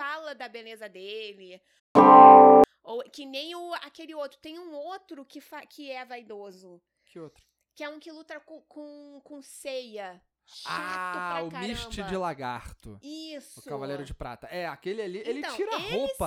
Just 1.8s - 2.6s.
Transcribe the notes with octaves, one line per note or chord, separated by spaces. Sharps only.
D3 G3 C4 G4